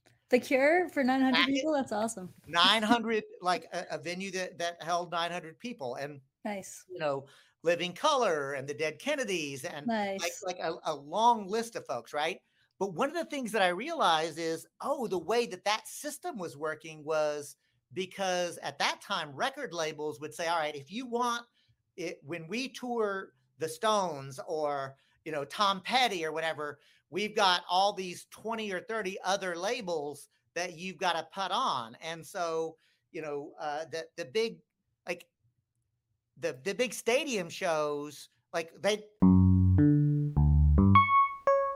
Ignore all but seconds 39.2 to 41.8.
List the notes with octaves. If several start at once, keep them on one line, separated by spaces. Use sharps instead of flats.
F#2
D3
D2
G2
C#6
C#5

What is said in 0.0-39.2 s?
The Cure for 900 Back people? That's awesome. 900 like a, a venue that that held 900 people and Nice. you know living color and the dead kennedys and like Nice. like a, a long list of folks right but one of the things that i realized is oh the way that that system was working was because at that time record labels would say all right if you want it when we tour the stones or you know tom petty or whatever we've got all these 20 or 30 other labels that you've got to put on. And so you know uh the the big like the the big stadium shows like they